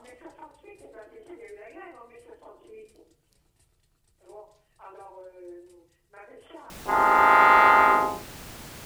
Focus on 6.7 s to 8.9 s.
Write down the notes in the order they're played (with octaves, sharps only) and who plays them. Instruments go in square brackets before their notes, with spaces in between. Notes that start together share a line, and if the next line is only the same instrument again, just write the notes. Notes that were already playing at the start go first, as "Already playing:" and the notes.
[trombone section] A1 C3 F3 G#3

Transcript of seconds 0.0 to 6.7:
mai 68, c'est pas décidé de la grève en mai 68. Bon, alors, euh, ma belle-sœur